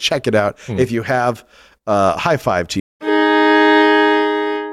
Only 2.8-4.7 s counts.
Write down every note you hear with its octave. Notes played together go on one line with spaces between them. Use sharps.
D#4 G#4